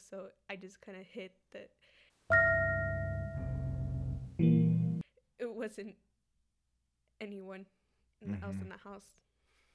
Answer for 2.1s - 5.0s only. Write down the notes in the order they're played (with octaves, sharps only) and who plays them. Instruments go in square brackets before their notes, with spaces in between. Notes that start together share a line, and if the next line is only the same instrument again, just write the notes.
[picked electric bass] C#2 G2 [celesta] E5 F6 A#6
[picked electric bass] F1 B1 C3
[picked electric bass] A#2 [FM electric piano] E3 G3 A#3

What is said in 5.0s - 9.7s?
it wasn't anyone in- else in the house.